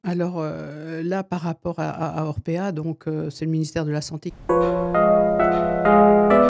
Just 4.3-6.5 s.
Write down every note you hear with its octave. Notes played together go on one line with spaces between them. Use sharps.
F3 B4 C#5
G#3 D#5 F5
F3 E5 F#5
G#3 D#5 F5
B3 D5 E5